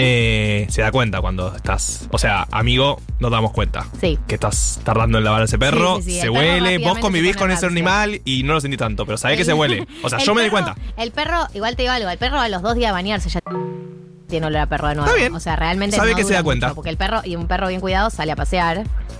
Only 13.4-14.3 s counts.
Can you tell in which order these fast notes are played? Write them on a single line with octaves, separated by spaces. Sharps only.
F3 F#4 D3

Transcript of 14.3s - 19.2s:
tiene olor a perro de nuevo. Está bien. O sea, realmente. Sabe no que se da cuenta. mucho, porque el perro, y un perro bien cuidado, sale a pasear.